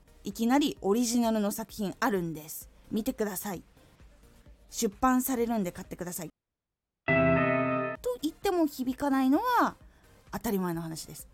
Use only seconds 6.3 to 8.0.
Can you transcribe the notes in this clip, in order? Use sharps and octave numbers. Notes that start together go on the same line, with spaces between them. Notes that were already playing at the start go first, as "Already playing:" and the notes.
E2 C3 E5
A4 D#5